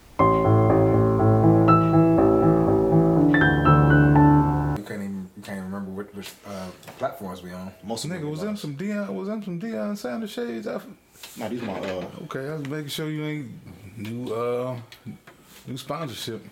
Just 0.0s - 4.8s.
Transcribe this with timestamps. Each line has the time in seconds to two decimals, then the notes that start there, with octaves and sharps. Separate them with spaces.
0.19 A1 C6
0.45 A2
0.69 A1
0.93 A1
1.19 A2
1.43 E3
1.68 E3 E6
1.93 E3
2.18 A1
2.42 E3
2.68 A1
2.92 E3
3.16 D3
3.34 A6
3.41 D2 G6
3.65 D2 E6
3.90 D3 F#6
4.15 D3 A5
4.40 D3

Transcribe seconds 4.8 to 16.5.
You can't even you can't even remember which, which uh, platforms we on. most of Nigga, was them some Dion? Was them some Deion Sanders shades? I, Nah, these my uh, okay, I was making sure you ain't new uh new sponsorship.